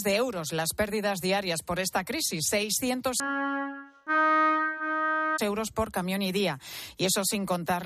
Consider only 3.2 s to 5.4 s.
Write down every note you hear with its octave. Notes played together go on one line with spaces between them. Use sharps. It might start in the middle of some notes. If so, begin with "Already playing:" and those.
Already playing: C#4
D#4
D#4